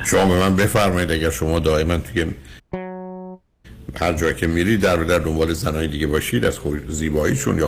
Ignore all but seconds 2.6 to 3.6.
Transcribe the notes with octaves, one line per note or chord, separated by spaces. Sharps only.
F#3